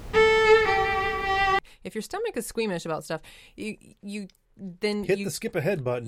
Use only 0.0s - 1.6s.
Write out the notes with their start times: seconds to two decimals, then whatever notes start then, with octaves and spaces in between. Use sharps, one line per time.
0.15 A4
0.69 G4
1.24 G4